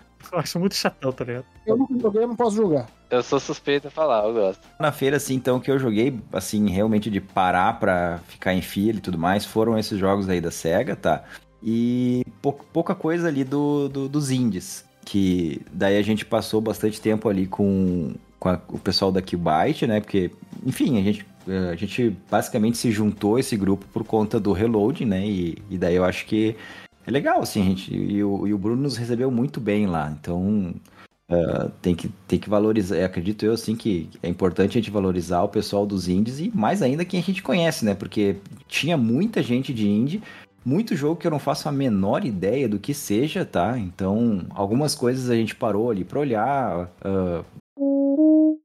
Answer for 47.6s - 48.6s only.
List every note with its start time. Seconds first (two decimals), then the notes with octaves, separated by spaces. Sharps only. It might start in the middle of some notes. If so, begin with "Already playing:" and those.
47.80 C#4
48.17 D#4